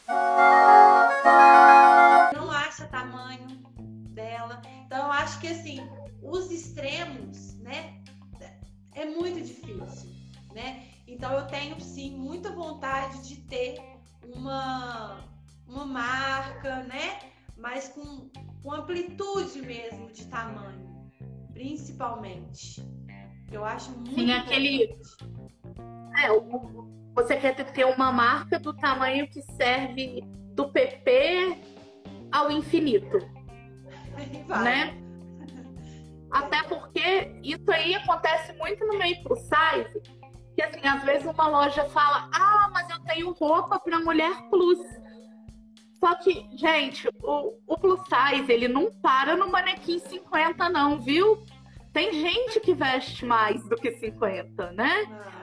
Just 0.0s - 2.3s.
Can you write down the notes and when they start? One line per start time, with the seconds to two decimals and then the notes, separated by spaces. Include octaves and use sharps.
0.09 A#3 C#4 F#4 F#5
0.38 F5
0.51 D#5
0.61 A#4
0.66 G#4
0.95 A#4
1.09 C#5
1.24 A#3 C#4 F4 D#5
1.39 G#5
1.53 F#5
1.68 G#5
1.82 F#5
1.97 F5
2.11 F#5